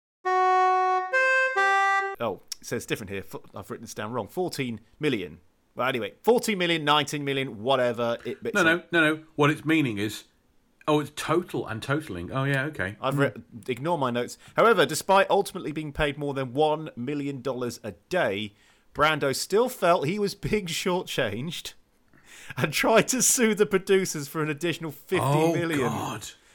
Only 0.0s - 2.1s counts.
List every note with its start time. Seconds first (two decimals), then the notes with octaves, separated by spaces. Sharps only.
0.25 F#4
1.13 C5
1.56 G4